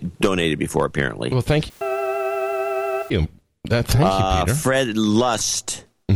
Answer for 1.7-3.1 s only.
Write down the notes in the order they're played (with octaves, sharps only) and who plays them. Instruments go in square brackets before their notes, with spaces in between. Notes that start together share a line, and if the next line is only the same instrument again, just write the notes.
[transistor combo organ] G4 E5